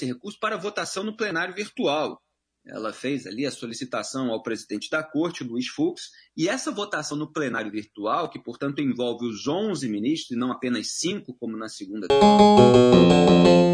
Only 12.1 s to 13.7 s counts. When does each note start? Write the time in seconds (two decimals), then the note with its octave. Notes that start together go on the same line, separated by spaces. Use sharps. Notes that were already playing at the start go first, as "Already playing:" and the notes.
Already playing: C#3
12.21 G#3
12.39 G#3
12.57 B2
12.74 B2
12.93 F2
13.10 D3
13.28 F2
13.45 F3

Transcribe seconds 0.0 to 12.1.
recurso para votação no plenário virtual ela fez ali a solicitação ao presidente da corte, Luiz Fux, e essa votação no plenário virtual, que portanto envolve os 11 ministros e não apenas cinco, como na segunda